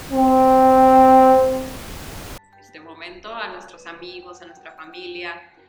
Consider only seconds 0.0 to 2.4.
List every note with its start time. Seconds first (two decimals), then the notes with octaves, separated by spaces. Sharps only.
0.12 C4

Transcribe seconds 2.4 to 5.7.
este momento, a nuestros amigos, a nuestra familia,